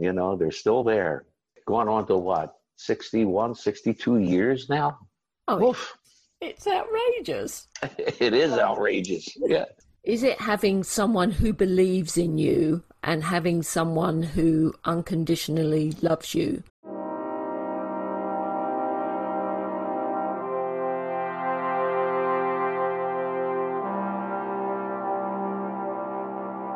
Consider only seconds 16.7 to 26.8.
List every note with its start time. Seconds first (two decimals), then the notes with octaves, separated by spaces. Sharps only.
16.85 C2 A#2 G3 C4 D#4
20.33 C3 F3 C4 G4
23.80 C2 A#2 G3